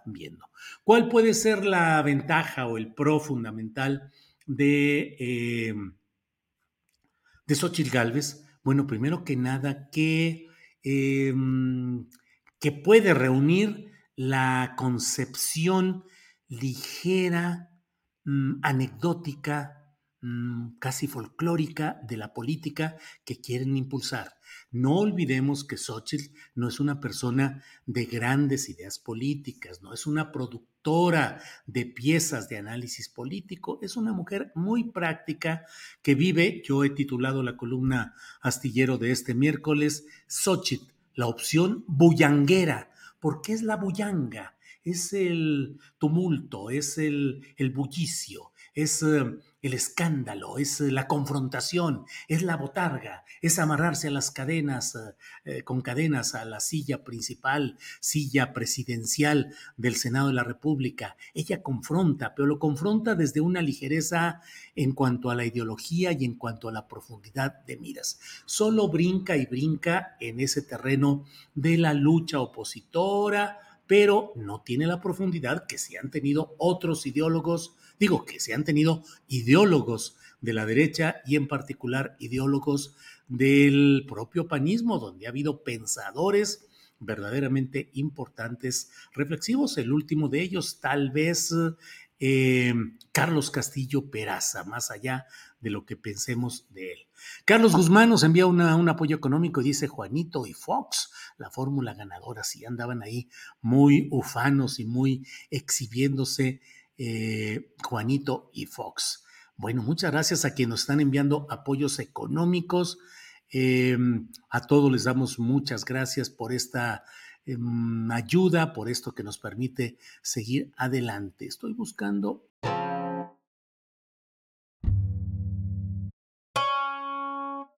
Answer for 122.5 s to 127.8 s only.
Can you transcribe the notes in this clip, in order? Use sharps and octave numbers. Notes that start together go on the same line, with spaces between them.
C#3 F3 C4
E2 G2
C#4